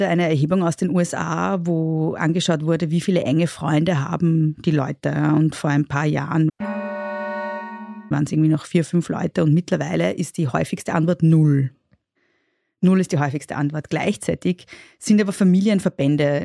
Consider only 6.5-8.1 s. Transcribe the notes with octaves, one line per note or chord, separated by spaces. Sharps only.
G#3 A3 F#4 D5 A#5 D#7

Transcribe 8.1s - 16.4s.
waren es irgendwie noch vier, fünf Leute und mittlerweile ist die häufigste Antwort null. Null ist die häufigste Antwort. Gleichzeitig sind aber Familienverbände